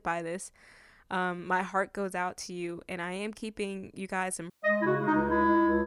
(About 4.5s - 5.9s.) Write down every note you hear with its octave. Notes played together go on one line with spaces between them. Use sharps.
G#3 D#5
C#3 E4
F#4
G#3
D#4
C#2
G#3 E4
G#3
C#2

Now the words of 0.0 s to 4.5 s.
by this. Um, my heart goes out to you and I am keeping you guys in